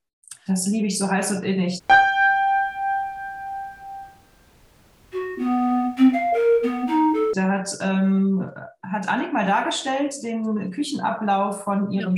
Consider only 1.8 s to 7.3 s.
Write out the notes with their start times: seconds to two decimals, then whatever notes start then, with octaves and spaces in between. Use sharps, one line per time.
1.90 G5 G6
5.13 F#4
5.38 B3
5.98 C4
6.13 F5
6.34 A#4
6.63 B3
6.87 D#4
7.14 A4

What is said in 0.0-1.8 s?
Das liebe ich so heiß und innig.